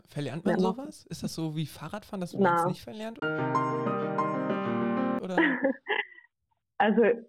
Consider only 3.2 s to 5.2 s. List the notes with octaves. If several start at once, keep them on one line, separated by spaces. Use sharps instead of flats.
D#3 F6
C3
C3 C6
A#3
G3 D#6
D#3
D#3 C6
C4
G3
A#2
A#2
C4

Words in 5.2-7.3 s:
Oder? also